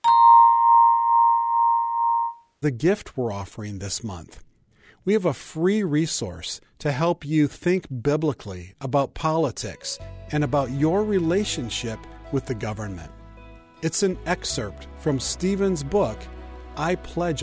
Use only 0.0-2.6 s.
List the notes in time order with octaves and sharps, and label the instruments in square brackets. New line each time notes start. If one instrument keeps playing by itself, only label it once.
[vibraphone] A#5 C6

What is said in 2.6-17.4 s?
the gift we're offering this month. We have a free resource to help you think biblically about politics and about your relationship with the government. It's an excerpt from Stephen's book, I Pledge